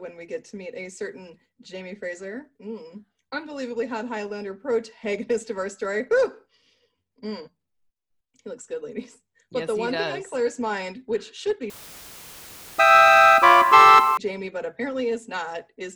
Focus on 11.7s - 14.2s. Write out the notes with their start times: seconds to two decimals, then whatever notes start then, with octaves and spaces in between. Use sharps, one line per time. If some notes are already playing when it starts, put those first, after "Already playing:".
12.79 E5 G5 D#6 E6
13.42 F4 C#5 B5 D6
13.72 G4 A4 C6 E6